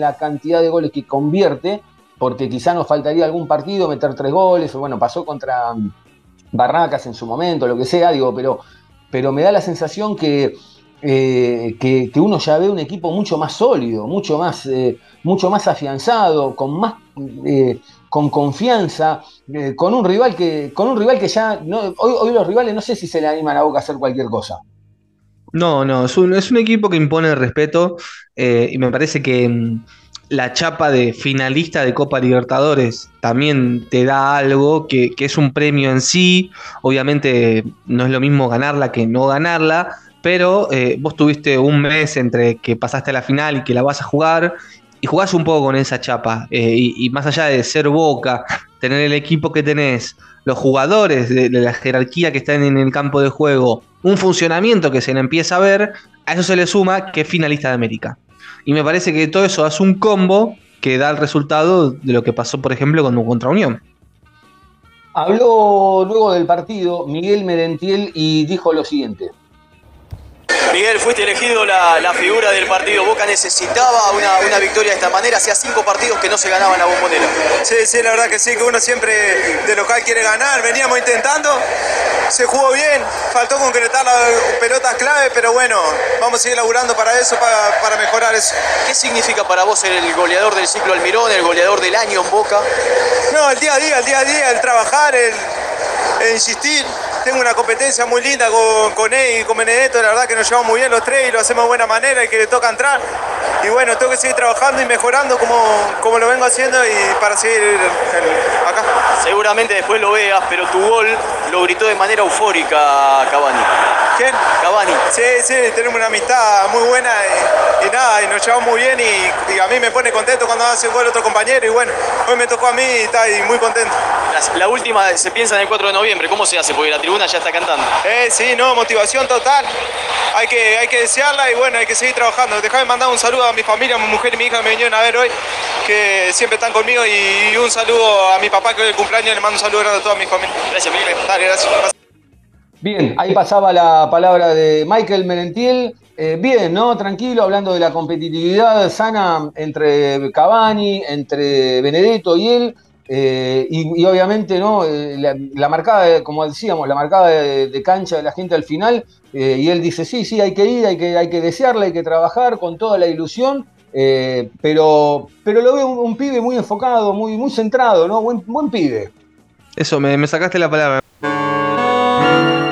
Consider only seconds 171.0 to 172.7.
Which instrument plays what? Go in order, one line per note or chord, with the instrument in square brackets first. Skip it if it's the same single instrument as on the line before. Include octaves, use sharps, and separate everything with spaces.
[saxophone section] G#2 C#5 [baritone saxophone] D3
[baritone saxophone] B3
[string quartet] D3 E3 F6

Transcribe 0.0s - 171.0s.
la cantidad de goles que convierte, porque quizá nos faltaría algún partido meter tres goles, o bueno, pasó contra mm, Barracas en su momento, lo que sea, digo, pero, pero me da la sensación que eh, que, uno ya ve un equipo mucho más sólido, mucho más, eh, mucho más afianzado, con más eh, con confianza, con un rival que, con un rival que ya hoy, los rivales no sé si se le animan a Boca a hacer cualquier cosa. No, no, es un, es un equipo que impone respeto y me parece que mm, la chapa de finalista de Copa Libertadores también te da algo que, es un premio en sí. Obviamente no es lo mismo ganarla que no ganarla, pero eh, vos tuviste un mes entre que pasaste a la final y que la vas a jugar y jugás un poco con esa chapa. Eh, y, más allá de ser boca, tener el equipo que tenés, los jugadores de, la jerarquía que están en el campo de juego, un funcionamiento que se le empieza a ver, a eso se le suma que es finalista de América. Y me parece que todo eso hace un combo que da el resultado de lo que pasó, por ejemplo, con contra Unión. Habló luego del partido Miguel Merentiel y dijo lo siguiente. Miguel, fuiste elegido la, la figura del partido. Boca necesitaba una, una victoria de esta manera. Hacía cinco partidos que no se ganaban la bombonera. Sí, sí, la verdad que sí, que uno siempre de local quiere ganar. Veníamos intentando, se jugó bien, faltó concretar las pelotas clave, pero bueno, vamos a seguir laburando para eso, para, para mejorar eso. ¿Qué significa para vos ser el goleador del ciclo Almirón, el goleador del año en Boca? No, el día a día, el día a día, el trabajar, el, el insistir. Tengo una competencia muy linda con, con él y con Benedetto, la verdad que nos llevamos muy bien los tres y lo hacemos de buena manera y que le toca entrar. Y bueno, tengo que seguir trabajando y mejorando como, como lo vengo haciendo y para seguir acá. Seguramente después lo veas, pero tu gol lo gritó de manera eufórica Cavani. ¿Quién? Cavani. Sí, sí, tenemos una amistad muy buena y, y nada, y nos llevamos muy bien y, y a mí me pone contento cuando hace un gol otro compañero y bueno, hoy me tocó a mí y está y muy contento. La, la última se piensa en el 4 de noviembre. ¿Cómo se hace? Porque la tribuna ya está cantando. Eh, sí, no, motivación total. Hay que, hay que desearla y bueno, hay que seguir trabajando. Déjame mandar un saludo a mi familia, a mi mujer y mi hija que me vinieron a ver hoy, que siempre están conmigo y, un saludo a mi papá que hoy es el cumpleaños, le mando un saludo grande a toda mi familia. Gracias, Miguel. Dale, gracias. Bien, ahí pasaba la palabra de Michael Merentiel. Eh, bien, ¿no? Tranquilo, hablando de la competitividad sana entre Cavani, entre Benedetto y él. eh, y, obviamente, ¿no? Eh, la, marcada, como decíamos, la marcada de, cancha de la gente al final. y él dice, sí, sí, hay que ir, hay que, hay que desearla, hay que trabajar con toda la ilusión. pero, pero lo veo un, pibe muy enfocado, muy, muy centrado, ¿no? Buen pibe. Eso, me, me sacaste la palabra.